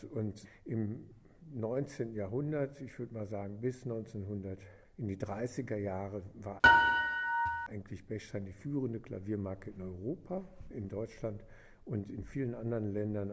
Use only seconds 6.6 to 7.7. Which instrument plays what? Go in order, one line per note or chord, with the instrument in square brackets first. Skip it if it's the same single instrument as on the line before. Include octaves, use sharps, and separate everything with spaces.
[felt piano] A#5 F#6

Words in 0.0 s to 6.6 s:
und im 19. Jahrhundert, ich würde mal sagen bis 1900 in die 30er Jahre war